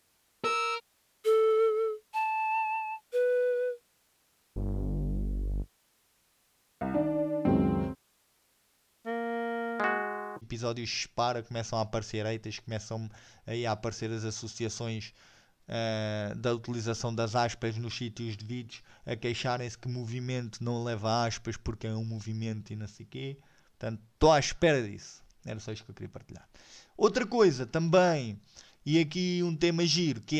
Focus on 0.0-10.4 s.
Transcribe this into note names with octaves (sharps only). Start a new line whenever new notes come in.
A#4 E6
A4
A5
B4
G1
C2
D#3 D4
C#2 F#2 D#3 C4
A#3
G#3 F#4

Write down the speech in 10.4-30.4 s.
episódio dispara, começam a aparecer eitas, começam aí a aparecer as associações uh, da utilização das aspas nos sítios de vídeos a queixarem-se que movimento não leva aspas porque é um movimento e não sei quê. Portanto, estou à espera disso. Era só isto que eu queria partilhar. Outra coisa também, e aqui um tema giro, que